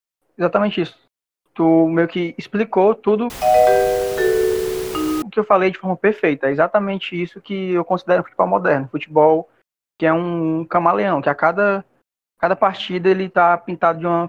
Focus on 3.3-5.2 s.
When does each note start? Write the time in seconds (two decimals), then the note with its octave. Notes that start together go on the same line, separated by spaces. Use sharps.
3.42 D#5 F#5
3.54 B4 D#5
3.67 G4 B4
4.18 F#4 A4
4.95 D#4